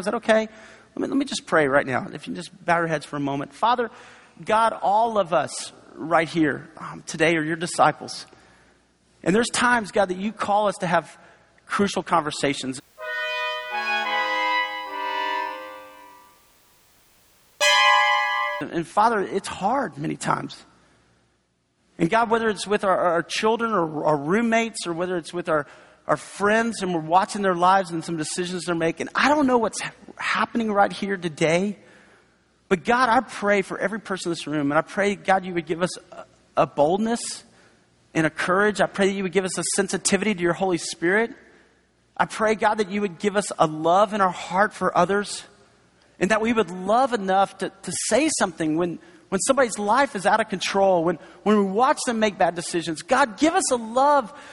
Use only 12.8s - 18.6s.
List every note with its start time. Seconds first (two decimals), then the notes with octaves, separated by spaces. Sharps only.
13.00 B4 D#5
13.71 A3 F#4 G#5
14.04 D#4 C5 G#5 B5
14.86 D4 D#4 G4 C5 B5
17.61 D5 G#5 B5 C6